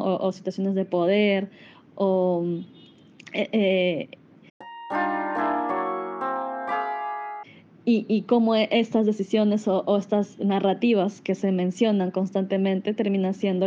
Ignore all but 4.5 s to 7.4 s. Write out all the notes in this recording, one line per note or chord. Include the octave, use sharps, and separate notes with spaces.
A#5
G3 D4 D#4 F4
A#3 D4 E4 G#4
F#3 C#6
C4
G#4 F5 B5 D6